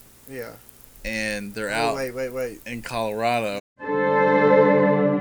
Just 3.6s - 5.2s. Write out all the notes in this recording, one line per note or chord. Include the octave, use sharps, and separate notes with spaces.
D3 G3 D4 A4 C5